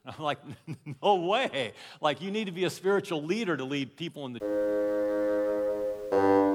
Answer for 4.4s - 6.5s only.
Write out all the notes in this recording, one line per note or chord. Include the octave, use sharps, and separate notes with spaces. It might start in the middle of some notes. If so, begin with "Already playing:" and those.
Already playing: G#2
G2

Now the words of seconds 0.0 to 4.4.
And I'm like, no way. Like, you need to be a spiritual leader to lead people in the